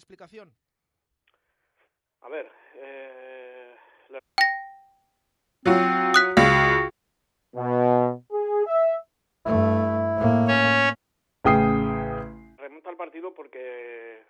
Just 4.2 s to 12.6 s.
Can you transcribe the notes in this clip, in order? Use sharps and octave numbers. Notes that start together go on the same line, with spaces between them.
G5 A#6
F#3 C4 F4 F#4
D#6 F#6 B6
C#2 F#4 F5
B2
G#4
E5
G2 A3 E4
A2 A#3
C#4 C#5
A1 C#3 G5 D#6 C7